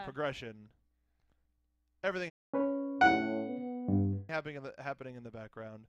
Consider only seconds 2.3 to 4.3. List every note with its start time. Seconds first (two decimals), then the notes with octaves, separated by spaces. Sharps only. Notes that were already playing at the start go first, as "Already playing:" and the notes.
2.54 C#4 B4 C#5
3.01 A2 F#5
3.47 B3
3.88 G2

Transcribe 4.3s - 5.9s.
happening in the happening in the background.